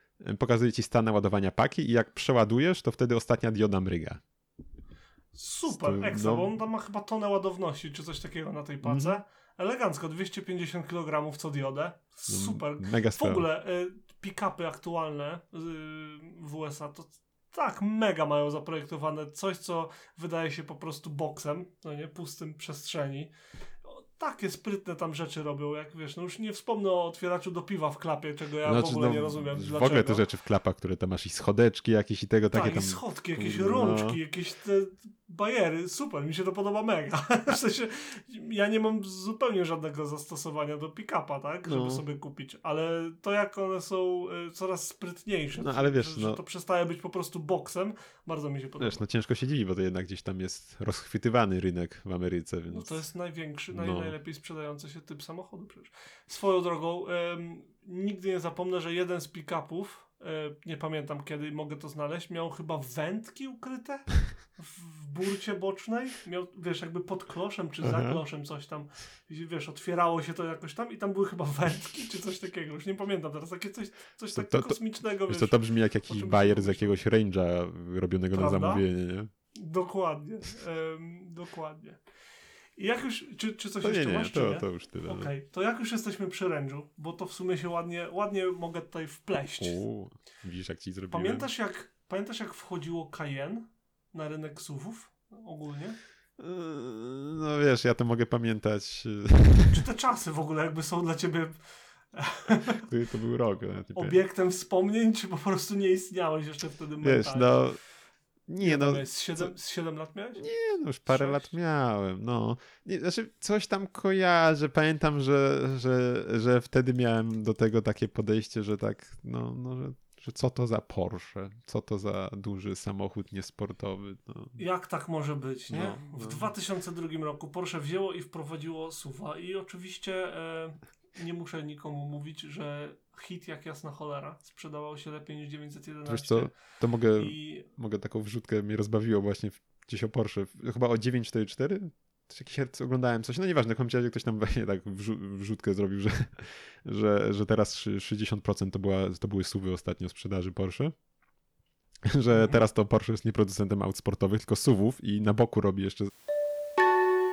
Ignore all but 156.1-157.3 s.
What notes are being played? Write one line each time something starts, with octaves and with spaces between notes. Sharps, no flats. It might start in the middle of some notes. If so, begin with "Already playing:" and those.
D5
F#4 A5 A6